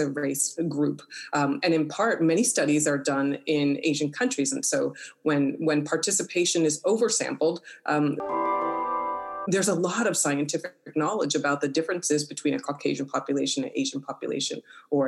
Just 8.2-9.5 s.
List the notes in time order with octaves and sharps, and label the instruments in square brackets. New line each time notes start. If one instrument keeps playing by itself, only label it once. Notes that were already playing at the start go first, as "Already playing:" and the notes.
Already playing: [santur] D4 G4
B3 E4 C5
D5
B3 E4 C5